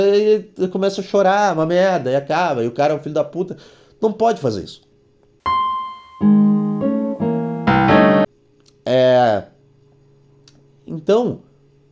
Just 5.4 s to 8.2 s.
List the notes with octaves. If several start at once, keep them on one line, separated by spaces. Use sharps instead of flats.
C6
D#3 G#3
A3 C#4 C#5
E3 A#3
C2 B4
D3 G3 A3 C#4 D#4 C#5